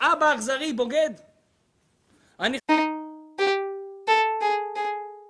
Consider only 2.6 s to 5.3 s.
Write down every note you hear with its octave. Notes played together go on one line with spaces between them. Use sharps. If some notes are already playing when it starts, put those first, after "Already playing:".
D#4
G4
A4
G#4
G#4